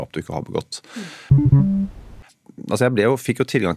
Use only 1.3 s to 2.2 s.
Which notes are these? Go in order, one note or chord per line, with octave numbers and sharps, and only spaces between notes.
C#3
D4
C3
C#3
G3